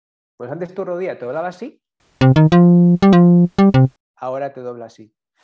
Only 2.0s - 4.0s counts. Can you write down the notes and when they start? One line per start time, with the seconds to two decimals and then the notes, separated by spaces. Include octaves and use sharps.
2.21 C3
2.36 D#3
2.52 F3
3.02 G3
3.13 F3
3.58 G3
3.74 C3